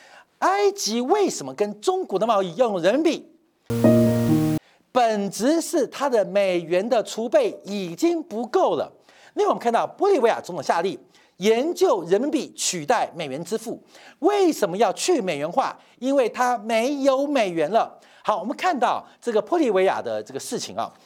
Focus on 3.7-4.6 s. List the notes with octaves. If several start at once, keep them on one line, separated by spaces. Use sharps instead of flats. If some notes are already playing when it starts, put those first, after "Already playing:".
Already playing: A#2 A#3
A#2 D#5
A#3
D#3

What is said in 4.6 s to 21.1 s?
本质是它的美元的储备已经不够了。另外我们看到玻利维亚总统下令。研究人民币取代美元支付，为什么要去美元化？因为它没有美元了。好，我们看到这个玻利维亚的这个事情啊，